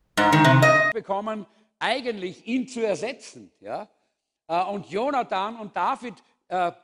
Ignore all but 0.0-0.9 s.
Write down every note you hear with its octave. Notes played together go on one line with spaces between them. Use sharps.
G#2
D#3
C3
D#5